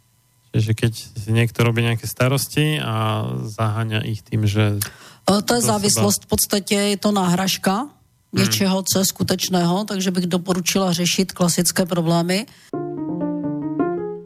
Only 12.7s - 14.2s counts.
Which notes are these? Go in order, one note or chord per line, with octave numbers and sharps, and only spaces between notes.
D3 F4
D#4
F3
D4
D3 D4
D#4
F3 F4
G#4